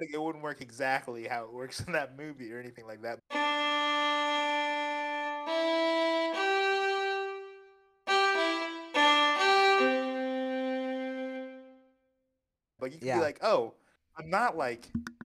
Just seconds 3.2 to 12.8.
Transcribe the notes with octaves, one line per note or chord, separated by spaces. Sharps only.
D4
E4
G4
G4
E4
D4
G4
C4